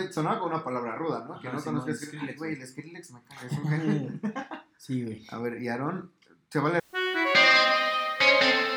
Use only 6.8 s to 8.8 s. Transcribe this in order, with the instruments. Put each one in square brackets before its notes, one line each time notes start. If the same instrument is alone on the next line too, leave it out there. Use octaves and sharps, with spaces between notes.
[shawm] F#4
E4
C#5
[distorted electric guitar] C4 [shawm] D#5
[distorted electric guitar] C#4 [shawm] C5
[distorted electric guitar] C4 [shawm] A4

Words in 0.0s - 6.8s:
sí. sonaba con una palabra ruda, ¿no? que Ajá, no sí, conozcas no, el Skrillex. Skrillex, Güey, el Skrillex me caga. Es un género. Sí, güey. A ver, ¿y Aaron? ¿Se vale